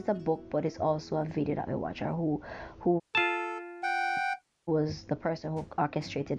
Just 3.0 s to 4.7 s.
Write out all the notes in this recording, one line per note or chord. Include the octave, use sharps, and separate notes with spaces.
F4 A4 A5
F#5 G5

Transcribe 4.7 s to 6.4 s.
was the person who orchestrated